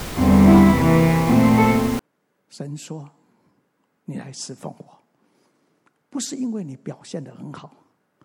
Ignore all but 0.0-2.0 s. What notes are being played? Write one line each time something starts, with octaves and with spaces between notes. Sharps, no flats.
E2 D3 G3 C4 F4
E4
C3 E3 A#3
A#2 A3 C4 F4
A4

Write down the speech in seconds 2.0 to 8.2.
神说：“你来侍奉我，不是因为你表现的很好，